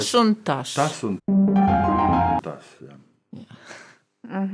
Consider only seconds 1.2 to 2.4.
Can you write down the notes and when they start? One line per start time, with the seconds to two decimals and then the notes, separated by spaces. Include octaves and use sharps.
1.28 G3
1.48 G3
1.56 G5
1.67 F2 F5 G#5
1.84 D#4 G#5 C6
1.98 G5 A#5
2.09 F2 F5 G#5